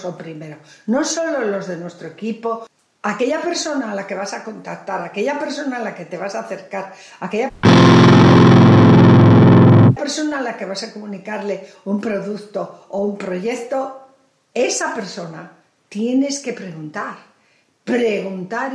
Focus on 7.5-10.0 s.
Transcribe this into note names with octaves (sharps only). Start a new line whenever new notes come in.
A2 C3 F3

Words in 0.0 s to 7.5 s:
son primero, no solo los de nuestro equipo, aquella persona a la que vas a contactar, aquella persona a la que te vas a acercar, aquella